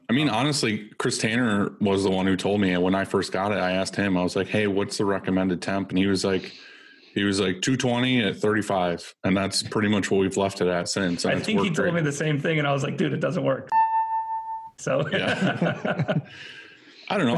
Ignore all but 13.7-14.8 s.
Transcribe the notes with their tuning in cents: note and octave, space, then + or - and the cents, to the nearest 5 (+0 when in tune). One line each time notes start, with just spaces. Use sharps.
A5 +25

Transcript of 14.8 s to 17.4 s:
So Yeah. I don't know.